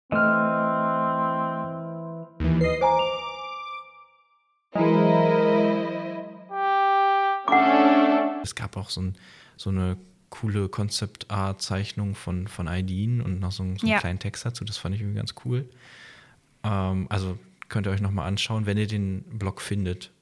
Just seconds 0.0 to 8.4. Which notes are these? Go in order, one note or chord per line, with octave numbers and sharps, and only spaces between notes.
E3 A3 C4 D#5 F6
D#2 E3
B4 D#5 C7
C5 G#5 A#5 D6
F7
E3 F#3 G#3 E4 A#4 C5 D#5
G4
A3 C#4 D4 A4 F#5 D6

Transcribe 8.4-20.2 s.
Es gab auch so, ein, so eine coole Concept-Art-Zeichnung von, von Aideen und noch so, so einen ja. kleinen Text dazu. Das fand ich irgendwie ganz cool. Ähm, also Könnt ihr euch nochmal anschauen, wenn ihr den Blog findet.